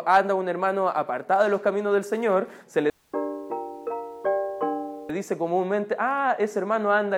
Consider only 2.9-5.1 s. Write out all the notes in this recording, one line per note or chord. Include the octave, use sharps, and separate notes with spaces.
D4 G4 A#4 D5 A#5
F4 A#4 G5 A#5
A#4 F5 A#5
G4 D5 G5
D4 A#4 G5 C6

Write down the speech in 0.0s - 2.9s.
anda un hermano apartado de los caminos del Señor, se le